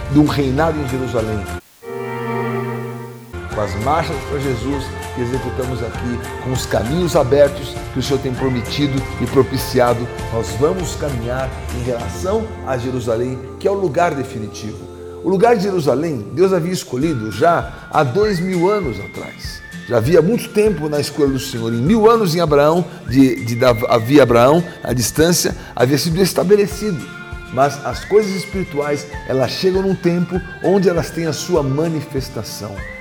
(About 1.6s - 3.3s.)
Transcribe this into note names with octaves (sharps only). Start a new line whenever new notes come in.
B2 A#3 G4 A4 A#4